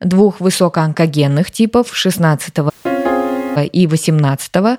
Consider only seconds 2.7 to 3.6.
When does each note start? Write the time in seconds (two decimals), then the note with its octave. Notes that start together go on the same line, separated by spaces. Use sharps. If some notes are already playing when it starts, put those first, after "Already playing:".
2.85 C4 C#4 F4
3.05 C4 F4 G#4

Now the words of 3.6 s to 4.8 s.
и 18,